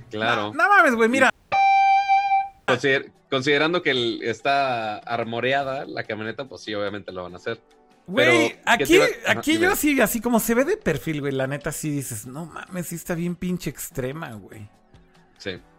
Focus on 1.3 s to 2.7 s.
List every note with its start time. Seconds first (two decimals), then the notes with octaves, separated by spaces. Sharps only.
1.53 G5